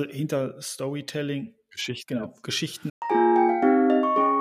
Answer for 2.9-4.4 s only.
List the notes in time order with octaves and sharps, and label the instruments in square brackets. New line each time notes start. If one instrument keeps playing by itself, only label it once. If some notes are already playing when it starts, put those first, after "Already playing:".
[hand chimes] A#5
A#3 F4 G#4 G#5
G5
F5
C4 D#4 G4 F5
D#5
C#6
C#4 G#4 C#6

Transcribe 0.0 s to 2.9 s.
hinter Storytelling Geschichten, genau, Geschichten